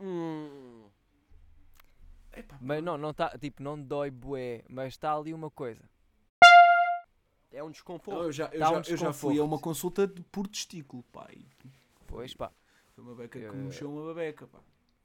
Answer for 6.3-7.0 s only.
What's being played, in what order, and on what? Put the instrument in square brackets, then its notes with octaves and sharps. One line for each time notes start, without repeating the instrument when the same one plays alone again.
[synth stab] F5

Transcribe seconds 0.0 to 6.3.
Hum, Epá, Mas não, não tá, tipo, não dói bué, mas está ali uma coisa.